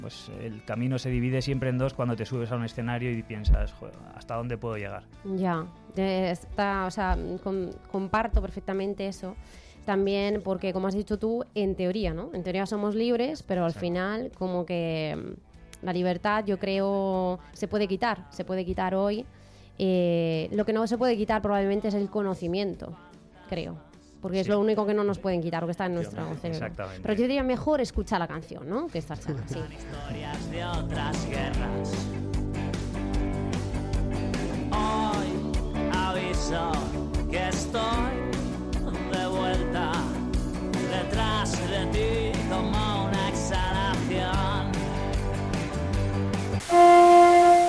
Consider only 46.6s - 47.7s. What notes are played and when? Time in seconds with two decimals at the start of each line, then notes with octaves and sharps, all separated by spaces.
46.71 F4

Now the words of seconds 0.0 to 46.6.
pues, el camino se divide siempre en dos cuando te subes a un escenario y piensas, "Joder, ¿hasta dónde puedo llegar? Ya, está, o sea, com- comparto perfectamente eso. También porque, como has dicho tú, en teoría, ¿no? En teoría somos libres, pero al final, como que mm, la libertad, yo creo, se puede quitar. Se puede quitar hoy. Eh, lo que no se puede quitar probablemente es el conocimiento, creo. Porque es Sí. lo único que no nos pueden quitar, lo que está en nuestro cerebro. exactamente. Pero yo diría mejor escuchar la canción, ¿no? Que estar charla, sí. historias de otras guerras. Hoy aviso que estoy de vuelta detrás de ti como una exhalación.